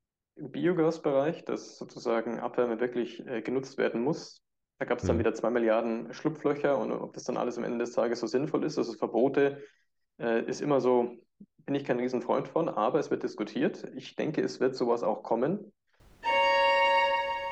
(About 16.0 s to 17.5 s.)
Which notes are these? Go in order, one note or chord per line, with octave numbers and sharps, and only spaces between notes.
C#5 A#5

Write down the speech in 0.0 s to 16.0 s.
im Biogasbereich, dass sozusagen Abwärme wirklich äh, genutzt werden muss. Da gab es dann Mhm. wieder zwei Milliarden Schlupflöcher und ob das dann alles am Ende des Tages so sinnvoll ist, also Verbote, äh, ist immer so, bin ich kein Riesenfreund von, aber es wird diskutiert. Ich denke, es wird sowas auch kommen,